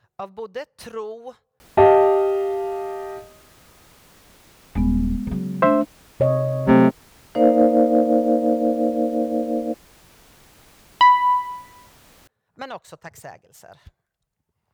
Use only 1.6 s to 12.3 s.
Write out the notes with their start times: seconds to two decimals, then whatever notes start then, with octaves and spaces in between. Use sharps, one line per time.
1.77 G4 D#5 F5 A5
4.75 D#1 G#3 B3
5.27 C#3 F#3
5.62 A3 D4 C5 E5
6.20 C3 C#5 D#5
6.67 C3 F#3 A3 C4
7.35 A#3 D#4 A#4 C5 D5 F5
11.01 B5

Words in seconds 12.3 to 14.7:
men också tacksägelser.